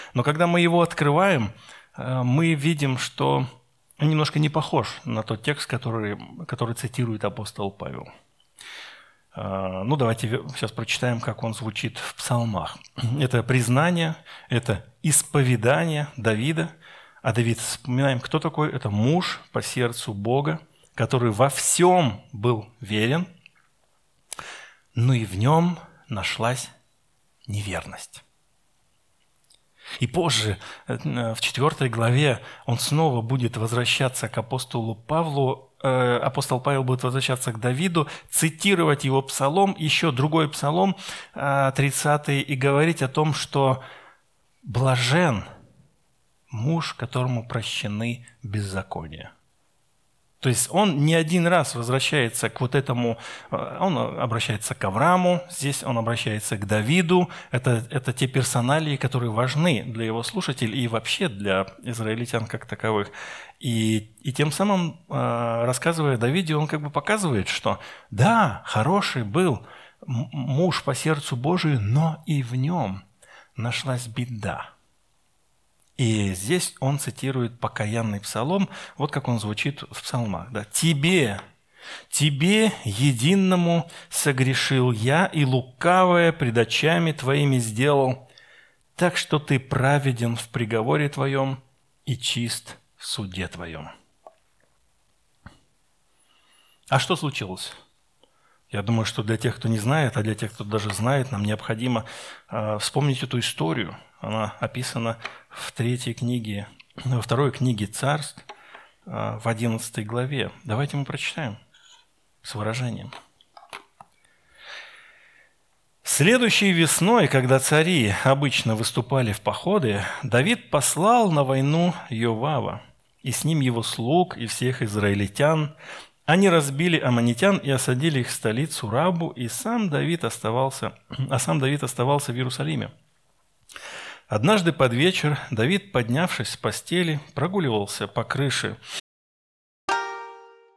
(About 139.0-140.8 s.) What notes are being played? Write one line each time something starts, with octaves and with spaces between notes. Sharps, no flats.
G4 A#4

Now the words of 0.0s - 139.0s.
но когда мы его открываем, э, мы видим, что немножко не похож на тот текст, который, который цитирует апостол Павел. Ну, давайте сейчас прочитаем, как он звучит в псалмах. Это признание, это исповедание Давида. А Давид, вспоминаем, кто такой? Это муж по сердцу Бога, который во всем был верен, но и в нем нашлась неверность. И позже, э, в четвертой главе, он снова будет возвращаться к апостолу Павлу Э, апостол Павел будет возвращаться к Давиду, цитировать его псалом, еще другой псалом, 30 э, и говорить о том, что блажен муж, которому прощены беззакония. То есть он не один раз возвращается к вот этому, э, он обращается к Аврааму, здесь он обращается к Давиду. Это, это те персоналии, которые важны для его слушателей и вообще для израильтян как таковых. И, и тем самым, э, рассказывая Давиде, он как бы показывает, что да, хороший был муж по сердцу Божию, но и в нем нашлась беда. И здесь он цитирует покаянный псалом, вот как он звучит в псалмах. Да? «Тебе, тебе, единому, согрешил я, и лукавое пред очами твоими сделал, так что ты праведен в приговоре твоем и чист в суде твоем». А что случилось? Я думаю, что для тех, кто не знает, а для тех, кто даже знает, нам необходимо э, вспомнить эту историю. Она описана в третьей книге, во второй книге Царств, э, в одиннадцатой главе. Давайте мы прочитаем с выражением. Следующей весной, когда цари обычно выступали в походы, Давид послал на войну Йовава, и с ним его слуг и всех израильтян, они разбили аммонитян и осадили их столицу Рабу, и сам Давид оставался, а сам Давид оставался в Иерусалиме. Однажды под вечер Давид, поднявшись с постели, прогуливался по крыше